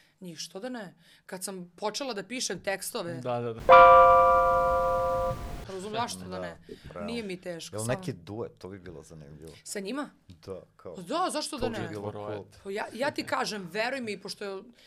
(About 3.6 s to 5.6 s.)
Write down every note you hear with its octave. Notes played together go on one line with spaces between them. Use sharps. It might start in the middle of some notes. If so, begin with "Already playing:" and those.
C5 F5 B5 D6 F6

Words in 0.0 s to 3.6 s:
njih, što da ne. Kad sam počela da pišem tekstove, Da, da, da.